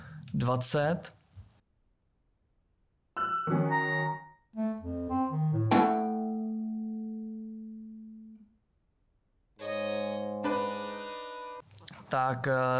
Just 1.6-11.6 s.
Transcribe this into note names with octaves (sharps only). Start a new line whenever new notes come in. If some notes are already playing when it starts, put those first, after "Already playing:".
E6 F#6
D#3 F#3 C#4
A#5
A3
F2
C4
D#3
A2
A3 E4 F#5 G5
G#2 C#5 D#5
D4 D#4 B4